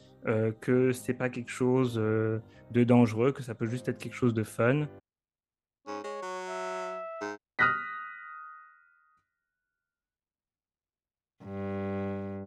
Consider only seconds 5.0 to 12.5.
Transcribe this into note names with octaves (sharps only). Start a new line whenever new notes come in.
G#2 C#4
G#3 C#5
F#3
E5
G#2
D#6 F6 F#6 A#6 B6
G2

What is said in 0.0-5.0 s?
euh, que c'est pas quelque chose euh, de dangereux, que ça peut juste être quelque chose de fun.